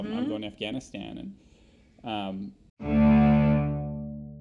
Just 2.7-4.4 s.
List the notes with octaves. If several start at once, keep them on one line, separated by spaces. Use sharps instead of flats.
D2 D3 A3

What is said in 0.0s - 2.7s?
I'm, I'm, mm-hmm. going to Afghanistan, and um,